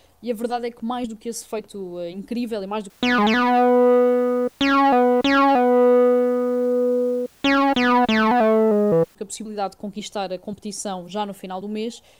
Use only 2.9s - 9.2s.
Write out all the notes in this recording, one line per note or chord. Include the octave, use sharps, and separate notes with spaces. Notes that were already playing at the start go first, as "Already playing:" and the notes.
B3
G#3
A3
B3
C#4
B3
C#4
B3
C#4
B3
A3
B3
A3
G#3
E3